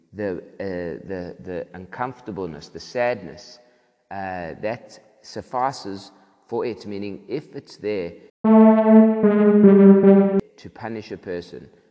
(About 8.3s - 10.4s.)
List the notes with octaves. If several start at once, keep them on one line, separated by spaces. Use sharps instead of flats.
A3
G#3
G3
G3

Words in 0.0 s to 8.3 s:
the, uh, the, the uncomfortableness, the sadness uh, that suffices for it, meaning if it's there